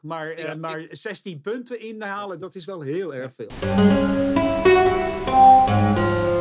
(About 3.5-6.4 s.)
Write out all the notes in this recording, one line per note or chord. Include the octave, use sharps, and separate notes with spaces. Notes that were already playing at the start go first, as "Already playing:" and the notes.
G2
G#3
C#4
E4
F#4
E4
C4
G#2
F3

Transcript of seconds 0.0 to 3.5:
Maar, eh, maar 16 punten inhalen, dat is wel heel erg veel.